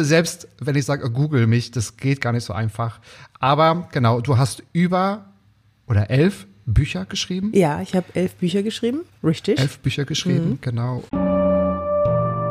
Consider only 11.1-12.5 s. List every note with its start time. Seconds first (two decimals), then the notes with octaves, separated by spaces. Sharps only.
11.13 E2 F#3 C#4 D5
12.05 A#2 E3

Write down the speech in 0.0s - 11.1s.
du, selbst wenn ich sage, Google mich, das geht gar nicht so einfach. Aber genau, du hast über oder elf Bücher geschrieben? Ja, ich habe elf Bücher geschrieben, richtig. Elf Bücher geschrieben, mhm. genau.